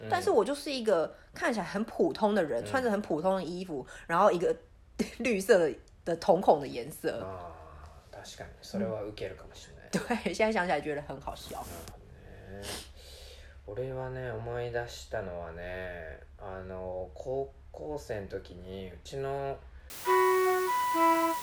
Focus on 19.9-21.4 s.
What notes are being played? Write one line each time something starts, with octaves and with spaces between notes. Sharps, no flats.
F#4 B5
F#5
B5
E4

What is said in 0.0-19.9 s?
但是我就是一个看起来很普通的人，穿着很普通的衣服，然后一个绿色的的瞳孔的颜色。ああ確かにそれは受けるかもしれない。对，现在想起来觉得很好笑。ね俺はね思い出したのはねあの高校生の時にうちの